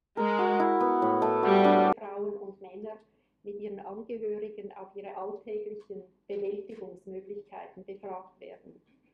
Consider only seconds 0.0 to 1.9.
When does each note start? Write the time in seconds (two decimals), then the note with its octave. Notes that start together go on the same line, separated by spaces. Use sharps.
0.17 G#3 A#4
0.39 F#4
0.60 E4
0.80 B3
1.02 A2
1.22 A3
1.43 G3 F#4
1.64 D4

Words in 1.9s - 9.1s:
Frauen und Männer mit ihren Angehörigen auf ihre alltäglichen Bewältigungsmöglichkeiten befragt werden.